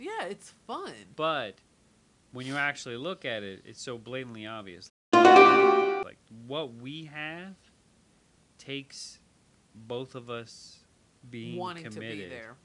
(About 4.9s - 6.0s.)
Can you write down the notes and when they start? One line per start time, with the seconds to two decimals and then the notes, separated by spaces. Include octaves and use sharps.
5.13 F4
5.25 F#4
5.36 G4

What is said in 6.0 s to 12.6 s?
Like what we have takes both of us being wanting committed to be there.